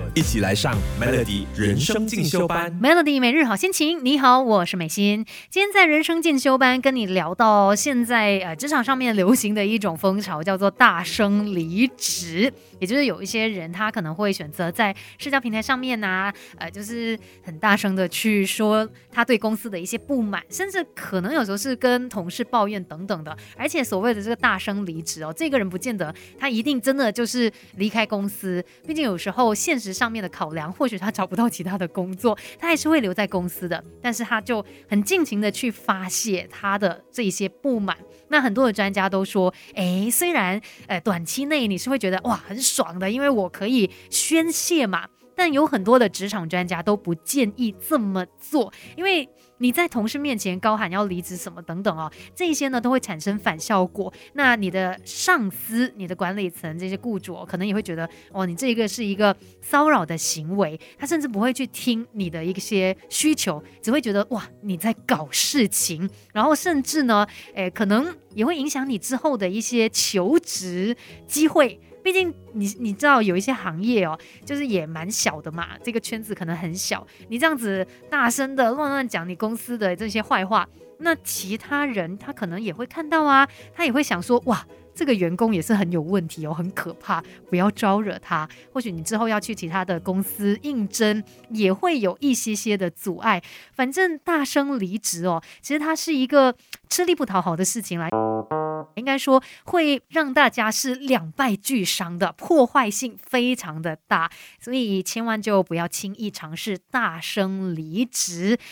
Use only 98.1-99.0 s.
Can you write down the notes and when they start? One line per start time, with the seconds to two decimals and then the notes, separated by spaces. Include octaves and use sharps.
98.12 A2
98.51 D#3